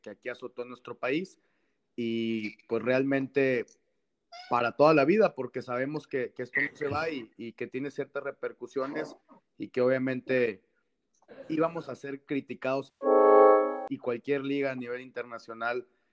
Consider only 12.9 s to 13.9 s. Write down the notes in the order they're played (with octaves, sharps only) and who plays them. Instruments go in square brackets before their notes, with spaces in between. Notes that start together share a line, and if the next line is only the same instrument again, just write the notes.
[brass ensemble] C4 D#4 G#4 A4 C#5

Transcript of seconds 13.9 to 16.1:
y cualquier liga a nivel internacional